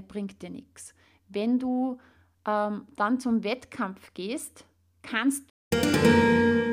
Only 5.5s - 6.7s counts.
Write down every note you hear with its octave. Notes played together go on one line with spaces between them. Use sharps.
A#3
D4
D3
A#3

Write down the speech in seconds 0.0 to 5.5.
bringt dir nichts. Wenn du ähm, dann zum Wettkampf gehst, kannst